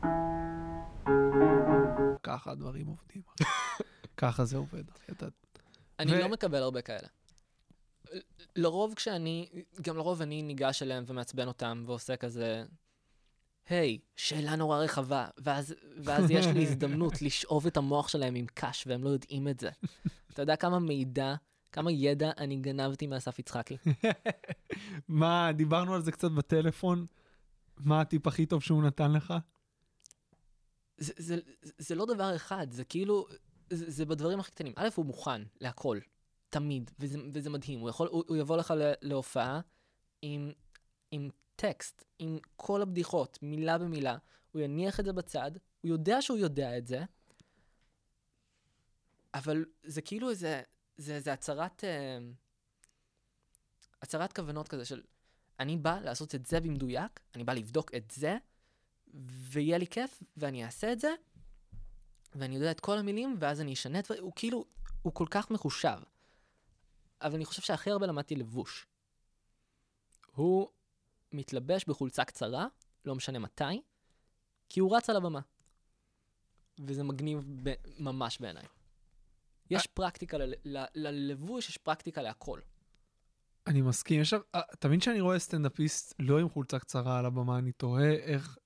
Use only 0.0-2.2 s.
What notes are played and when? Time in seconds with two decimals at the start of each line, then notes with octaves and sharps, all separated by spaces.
0.03 E3
1.06 C#3
1.32 C#3
1.40 D#3
1.48 C#3
1.57 B2
1.66 D#3
1.70 C#3
1.83 B2
1.96 C#3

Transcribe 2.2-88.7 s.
ככה הדברים עובדים. ככה זה עובד. אתה... אני לא מקבל הרבה כאלה. לרוב כשאני, גם לרוב אני ניגש אליהם ומעצבן אותם ועושה כזה, היי, שאלה נורא רחבה, ואז, ואז יש לי הזדמנות לשאוב את המוח שלהם עם קש, והם לא יודעים את זה. אתה יודע כמה מידע, כמה ידע אני גנבתי מאסף יצחקי? מה, דיברנו על זה קצת בטלפון? מה הטיפ הכי טוב שהוא נתן לך? זה, זה, זה לא דבר אחד, זה כאילו, זה, זה בדברים הכי קטנים. א', הוא מוכן להכל, תמיד, וזה, וזה מדהים. הוא, יכול, הוא, הוא יבוא לך להופעה עם, עם טקסט, עם כל הבדיחות, מילה במילה, הוא יניח את זה בצד, הוא יודע שהוא יודע את זה, אבל זה כאילו איזה, זה איזה הצהרת, אה, הצהרת כוונות כזה של, אני בא לעשות את זה במדויק, אני בא לבדוק את זה, ויהיה לי כיף, ואני אעשה את זה, ואני יודע את כל המילים, ואז אני אשנה את זה, הוא כאילו, הוא כל כך מחושב. אבל אני חושב שהכי הרבה למדתי לבוש. הוא מתלבש בחולצה קצרה, לא משנה מתי, כי הוא רץ על הבמה. וזה מגניב ב- ממש בעיניי. יש פרקטיקה, ל- ל- ללבוש יש פרקטיקה להכל. אני מסכים, יש, אה, אתה מבין שאני רואה סטנדאפיסט לא עם חולצה קצרה על הבמה, אני תוהה איך